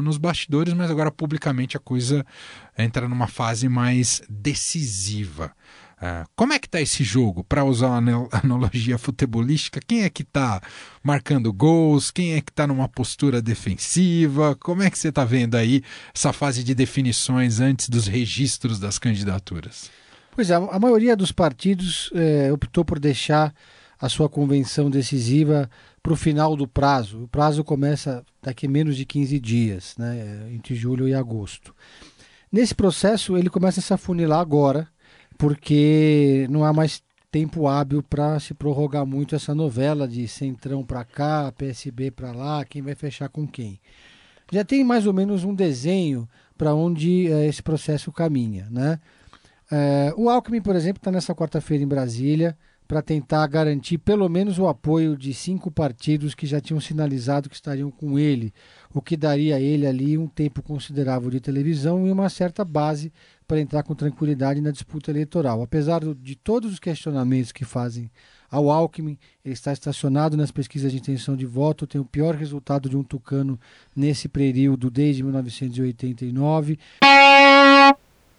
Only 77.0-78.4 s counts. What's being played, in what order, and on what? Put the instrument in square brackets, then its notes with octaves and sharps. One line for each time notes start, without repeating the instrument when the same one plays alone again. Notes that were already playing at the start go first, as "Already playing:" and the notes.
[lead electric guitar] C#4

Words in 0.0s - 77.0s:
nos bastidores, mas agora publicamente a coisa entra numa fase mais decisiva. Uh, como é que está esse jogo? Para usar uma analogia futebolística, quem é que está marcando gols? Quem é que está numa postura defensiva? Como é que você está vendo aí essa fase de definições antes dos registros das candidaturas? Pois é, a maioria dos partidos é, optou por deixar a sua convenção decisiva para o final do prazo. O prazo começa daqui menos de 15 dias, né, entre julho e agosto. Nesse processo, ele começa a se afunilar agora porque não há mais tempo hábil para se prorrogar muito essa novela de centrão para cá, PSB para lá, quem vai fechar com quem. Já tem mais ou menos um desenho para onde é, esse processo caminha. Né? É, o Alckmin, por exemplo, está nessa quarta-feira em Brasília para tentar garantir pelo menos o apoio de cinco partidos que já tinham sinalizado que estariam com ele, o que daria a ele ali um tempo considerável de televisão e uma certa base para entrar com tranquilidade na disputa eleitoral. Apesar de todos os questionamentos que fazem ao Alckmin, ele está estacionado nas pesquisas de intenção de voto, tem o pior resultado de um tucano nesse período desde 1989.